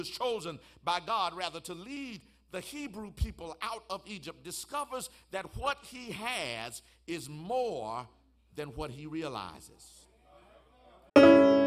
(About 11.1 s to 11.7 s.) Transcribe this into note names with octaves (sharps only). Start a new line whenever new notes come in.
C#4
E4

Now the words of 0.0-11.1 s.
is chosen by God rather to lead the Hebrew people out of Egypt, discovers that what he has is more than what he realizes.